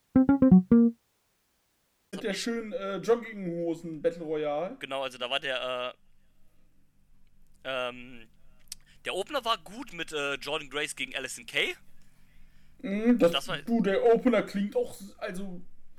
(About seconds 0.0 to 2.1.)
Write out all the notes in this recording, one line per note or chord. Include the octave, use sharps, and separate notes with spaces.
C4
C#4
C4
F#3
A#3